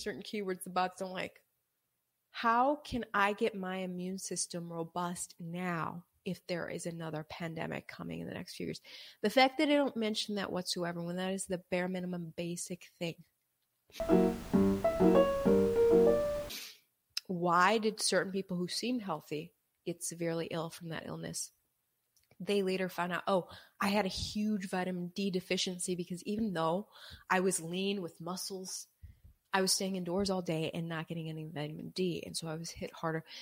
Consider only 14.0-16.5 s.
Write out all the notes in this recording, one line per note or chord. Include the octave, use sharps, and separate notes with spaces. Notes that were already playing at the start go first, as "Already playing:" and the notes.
Already playing: E5
F#3 A#3 E4
G2
E5
F#3 A#3 E4
C#5
G2 A#4
A#4
F#3 A#3 E4
D5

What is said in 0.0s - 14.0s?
certain keywords the bots don't like. How can I get my immune system robust now if there is another pandemic coming in the next few years? The fact that I don't mention that whatsoever, when that is the bare minimum basic thing.